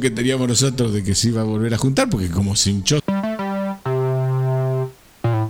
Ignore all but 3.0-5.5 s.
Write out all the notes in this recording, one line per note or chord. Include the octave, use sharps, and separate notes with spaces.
G3
A3
G3
C3
A#2
A2